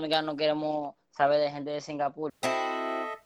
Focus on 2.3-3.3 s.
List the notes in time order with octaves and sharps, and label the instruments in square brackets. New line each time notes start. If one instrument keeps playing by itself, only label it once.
[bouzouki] C4 E4 F#4 [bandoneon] A4 D#5 E5